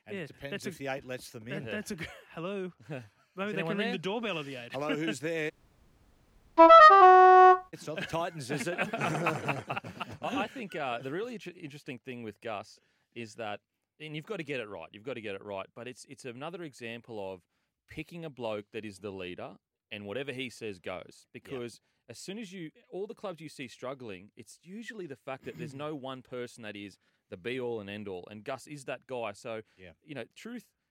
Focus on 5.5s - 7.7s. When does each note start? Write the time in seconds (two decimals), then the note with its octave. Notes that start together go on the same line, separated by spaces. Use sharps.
6.59 E4
6.69 E5
6.80 D#5
6.90 G4
7.01 F#4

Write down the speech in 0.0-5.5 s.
And yeah, it depends that's a- if the eight lets them in. that- that's a good. Hello. Maybe they anyone can ring there? the doorbell of the eight. Hello, who's there?